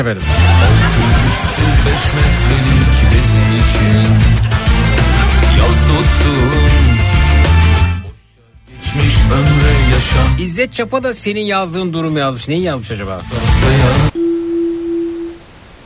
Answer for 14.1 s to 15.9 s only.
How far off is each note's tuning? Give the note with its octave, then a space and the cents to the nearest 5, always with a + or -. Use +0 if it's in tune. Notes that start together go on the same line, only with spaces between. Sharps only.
E4 +40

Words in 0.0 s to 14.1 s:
efendim. Üstü beş metrelik bezi için Yaz dostum Geçmiş ömre yaşam İzzet Çapa da senin yazdığın durumu yazmış. Neyi yazmış acaba? Haftaya